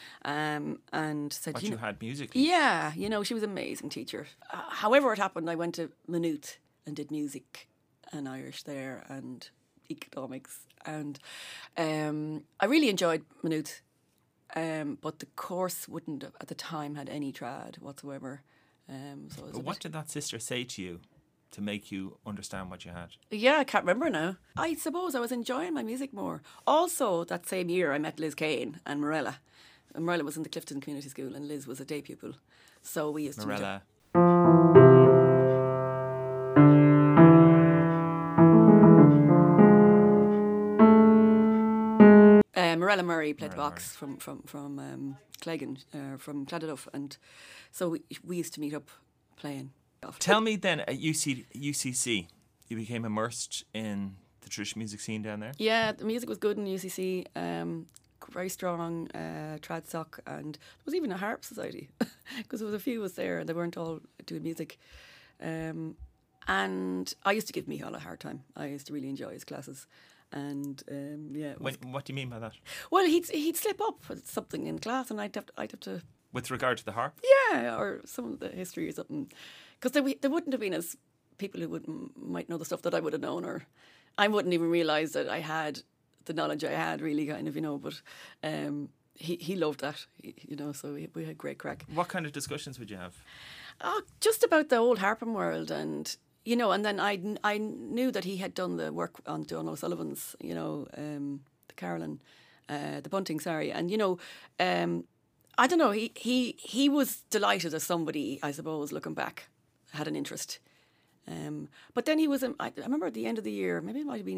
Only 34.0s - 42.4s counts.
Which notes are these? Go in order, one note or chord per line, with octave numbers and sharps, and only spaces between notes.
F3
E3
C3
C3
D3
E3
E3
A3
G#3
E3
D3
F3
G#3
A3
G#3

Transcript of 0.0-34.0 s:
um, and said, What you you know, had musically? yeah, you know, she was an amazing teacher. Uh, however, it happened, I went to Maynooth and did music and Irish there and economics. And um, I really enjoyed Maynooth, um, but the course wouldn't have, at the time had any trad whatsoever. Um, so it was But what did that sister say to you to make you understand what you had? Yeah, I can't remember now. I suppose I was enjoying my music more. Also, that same year, I met Liz Kane and Mirella. And Mirella was in the Clifden Community School, and Liz was a day pupil. So we used to Mirella?